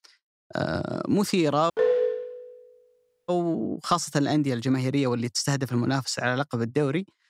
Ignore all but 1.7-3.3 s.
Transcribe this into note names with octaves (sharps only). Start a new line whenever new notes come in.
A4 B4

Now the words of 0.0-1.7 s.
آه، مثيرة.